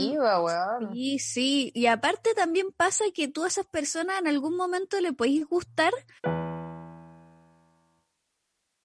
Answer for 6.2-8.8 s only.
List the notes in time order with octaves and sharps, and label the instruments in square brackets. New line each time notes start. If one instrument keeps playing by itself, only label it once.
[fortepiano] E2 B4